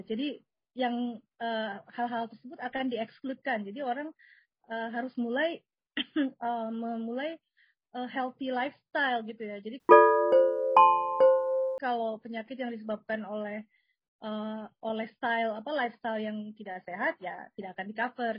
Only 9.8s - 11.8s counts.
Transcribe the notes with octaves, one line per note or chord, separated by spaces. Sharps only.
F4 A4 D5
C5
A5 C6
C5